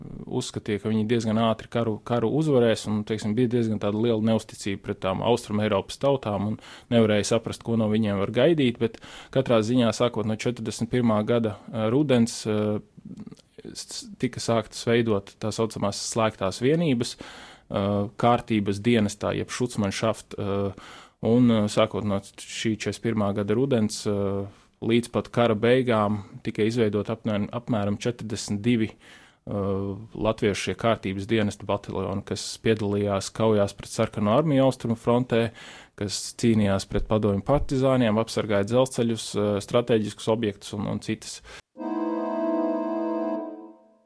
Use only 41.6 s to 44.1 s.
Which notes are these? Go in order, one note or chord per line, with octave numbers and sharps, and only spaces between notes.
A3 B3 D#4 E4 C5